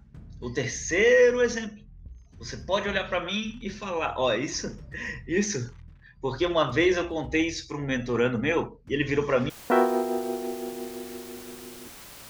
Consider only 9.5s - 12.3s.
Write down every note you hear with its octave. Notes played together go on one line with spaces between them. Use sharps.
B3 F4 F#4 A#4 E5 G5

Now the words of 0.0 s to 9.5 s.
o terceiro exemplo, você pode olhar para mim e falar, ó, isso, isso, porque uma vez eu contei isso para um mentorando meu e ele virou para mim